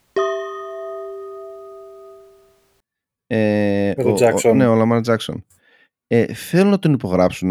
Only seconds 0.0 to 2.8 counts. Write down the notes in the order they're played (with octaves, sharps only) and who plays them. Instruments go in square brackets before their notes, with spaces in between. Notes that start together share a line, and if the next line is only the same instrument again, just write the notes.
[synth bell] G4 E5 D#6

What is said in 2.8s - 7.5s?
Ε, Με τον Jackson. ναι, ο Λαμάρ Τζάξον. Ε, θέλουν να τον υπογράψουν.